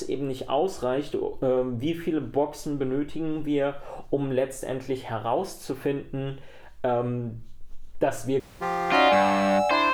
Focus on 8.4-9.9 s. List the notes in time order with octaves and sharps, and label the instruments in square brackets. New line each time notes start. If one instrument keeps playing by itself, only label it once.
[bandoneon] F3 F4 G4
[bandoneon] C#4 D#4 F#4 [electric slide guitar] F4 [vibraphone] D5 F#5 G#5
[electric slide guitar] G2 [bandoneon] E6
[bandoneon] D4 E4 [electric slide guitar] C5